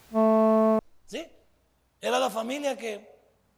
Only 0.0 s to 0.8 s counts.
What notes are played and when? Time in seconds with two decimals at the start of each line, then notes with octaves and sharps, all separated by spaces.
0.13 A3